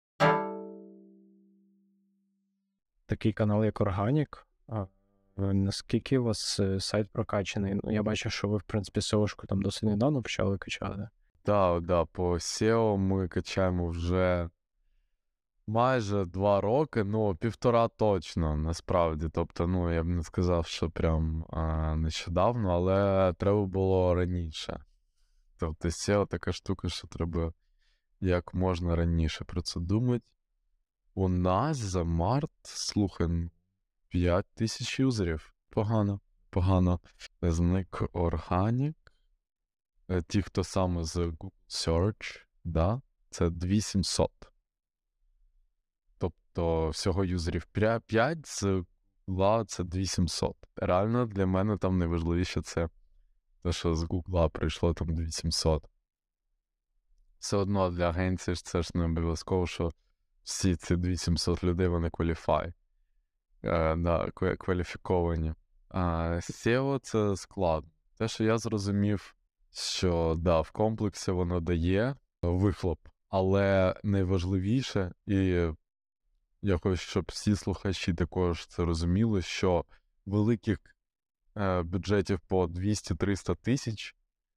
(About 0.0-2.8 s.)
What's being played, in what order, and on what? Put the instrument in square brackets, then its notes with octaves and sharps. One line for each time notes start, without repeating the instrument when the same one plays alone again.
[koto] G3 E4 A4 F5